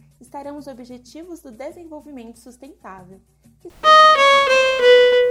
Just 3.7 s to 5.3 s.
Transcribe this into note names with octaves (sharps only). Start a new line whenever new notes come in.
D#5
C#5
C5
B4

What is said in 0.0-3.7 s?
estarão os Objetivos do Desenvolvimento Sustentável, que